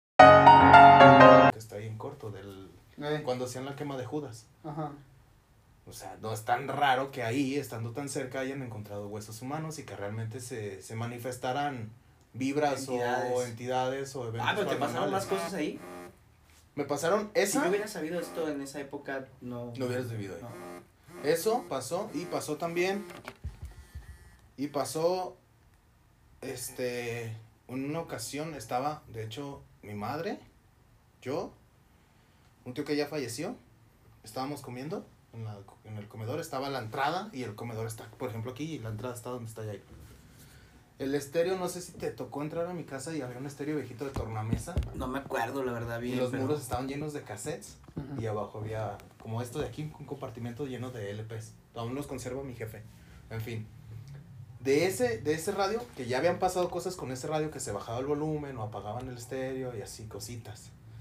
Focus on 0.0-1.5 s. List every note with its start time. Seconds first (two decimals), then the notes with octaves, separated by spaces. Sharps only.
0.19 F#1 D#5 F#5
0.46 F#5 A#5
0.60 F#1
0.73 F5 A5
1.00 C3 C#5 F5
1.20 C5 D#5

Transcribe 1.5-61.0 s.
que está ahí en corto, del Eh, cuando hacían la quema de Judas. Ajá. O sea, no es tan raro que ahí, estando tan cerca, hayan encontrado huesos humanos y que realmente se, se manifestaran vibras o Entidades. o eventos Ah, pero te pasaron más paranormales. cosas ahí. Me pasaron Si esa. yo hubiera sabido esto en esa época, no... No hubieras vivido ahí. No. Eso pasó y pasó también. Y pasó, este, en una ocasión estaba, de hecho, mi madre, yo, un tío que ya falleció, estábamos comiendo en, la- en el comedor, estaba la entrada y el comedor está, por ejemplo, aquí y la entrada está donde está Jair. El estéreo, no sé si te tocó entrar a mi casa y había un estéreo viejito de tornamesa No me acuerdo, la verdad, y bien. los pero- muros estaban llenos de cassettes. Y abajo había, como esto de aquí, un compartimento lleno de LPs. Aún los conserva mi jefe. En fin. De ese, de ese radio, que ya habían pasado cosas con ese radio, que se bajaba el volumen o apagaban el estéreo y así, cositas.